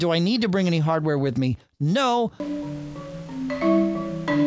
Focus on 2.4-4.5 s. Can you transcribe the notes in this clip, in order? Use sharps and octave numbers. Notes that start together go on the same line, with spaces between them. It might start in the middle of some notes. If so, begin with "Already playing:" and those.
Already playing: F#3 D4 D5
D3
E3
C4
D5
G3 E4 E5
E3
D3 D4 D5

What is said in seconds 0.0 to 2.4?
Do I need to bring any hardware with me? No.